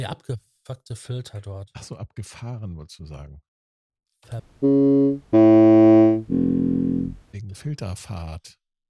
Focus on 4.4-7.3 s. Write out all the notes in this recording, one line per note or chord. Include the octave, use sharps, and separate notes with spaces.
C#3
A2
F1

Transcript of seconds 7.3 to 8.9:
Wegen Filterfahrt.